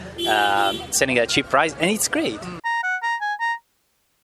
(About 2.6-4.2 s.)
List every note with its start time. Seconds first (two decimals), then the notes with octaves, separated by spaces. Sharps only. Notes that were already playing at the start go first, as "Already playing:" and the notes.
2.65 A#5
2.83 F#5
3.03 A#5
3.21 G#5
3.40 A#5